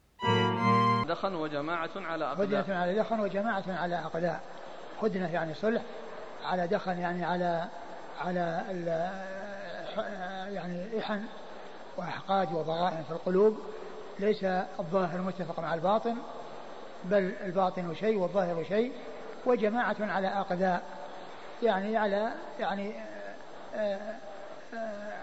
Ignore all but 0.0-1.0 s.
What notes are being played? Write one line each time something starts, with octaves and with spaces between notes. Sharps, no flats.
A2 F#3 A#3 B5
A#2 G3 A#3 C6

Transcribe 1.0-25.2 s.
دخن وجماعة على أقداء. هدنة على دخن وجماعة على أقداء. هدنة يعني صلح على دخن يعني على على يعني إحن وأحقاد وضغائن في القلوب. ليس الظاهر متفق مع الباطن بل الباطن شيء والظاهر شيء. وجماعة على أقداء يعني على يعني آآ آآ